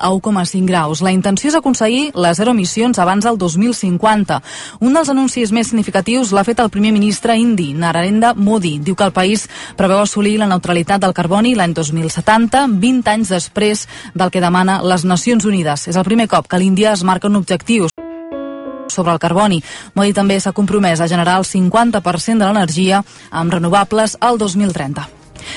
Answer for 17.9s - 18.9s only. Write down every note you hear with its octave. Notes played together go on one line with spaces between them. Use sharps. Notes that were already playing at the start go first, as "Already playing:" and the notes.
E4
C#4
C4